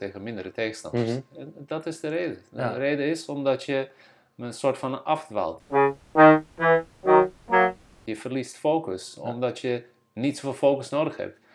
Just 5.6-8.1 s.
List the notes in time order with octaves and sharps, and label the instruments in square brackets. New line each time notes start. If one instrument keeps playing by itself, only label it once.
[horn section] C#3
D#3
E3
D#3 F#3
F#3 A#3